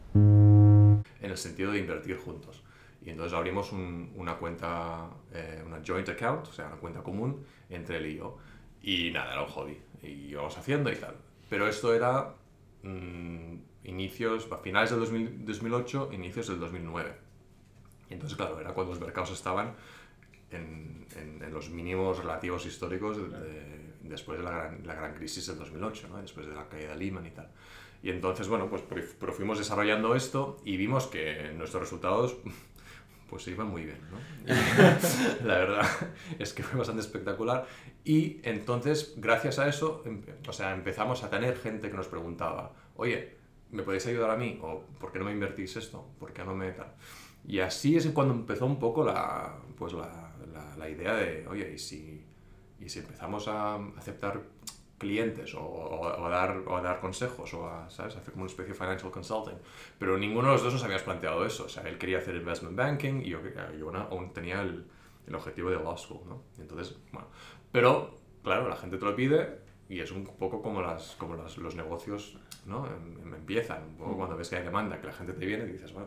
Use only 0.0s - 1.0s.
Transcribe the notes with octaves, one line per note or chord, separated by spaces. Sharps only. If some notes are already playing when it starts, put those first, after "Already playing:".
G#2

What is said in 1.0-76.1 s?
en el sentido de invertir juntos. Y entonces abrimos un- una cuenta, eh, una joint account, o sea, una cuenta común entre él y yo. Y nada, era un hobby. Y íbamos haciendo y tal. Pero esto era mm, inicios, a finales del 2000 2008, inicios del 2009. Y entonces, claro, era cuando los mercados estaban en, en- en los mínimos relativos históricos de- después de la gran, la gran crisis del 2008, ¿no? después de la caída de Lehman y tal. Y entonces, bueno, pues fuimos desarrollando esto y vimos que nuestros resultados pues se iban muy bien, ¿no? La verdad es que fue bastante espectacular. Y entonces, gracias a eso, empe- o sea, empezamos a tener gente que nos preguntaba, oye, ¿me podéis ayudar a mí? ¿O por qué no me invertís esto? ¿Por qué no me tal? Y así es cuando empezó un poco la, pues la, la, la idea de, oye, ¿y si, y si empezamos a aceptar clientes o, o- o a dar, o a dar consejos o a, ¿sabes? hacer como una especie de financial consulting. Pero ninguno de los dos nos habíamos planteado eso. O sea, él quería hacer investment banking y yo, yo aún- aún tenía el, el objetivo de law school, ¿no? Entonces, bueno. Pero, claro, la gente te lo pide y es un poco como, las, como las, los negocios, ¿no? Em- em- empiezan. Un poco cuando ves que hay demanda, que la gente te viene y dices, bueno,